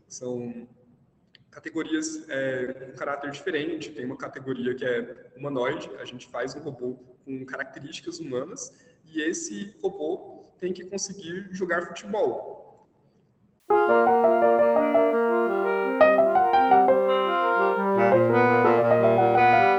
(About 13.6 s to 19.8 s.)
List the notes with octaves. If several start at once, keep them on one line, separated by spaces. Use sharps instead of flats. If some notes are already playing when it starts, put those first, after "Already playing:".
F4 G#4
A#3 D5
A#3 F#5
F4 E5
A#3 D5
A#3 D5
D4 D#5
A#3 E5
A#3
F4
G3
A#4
C4
G3 D#5
F4 E5
A#4 F#5
C4 G5
G3 F#5
G3 C5
C4
F4
A#4
G3
G3
A#2
A#2 C5
B3 A#4
A#2
A#2 A4
D5
A#2
D#5
G3 E5
A#2 F#5
B3 F#5
G3 F5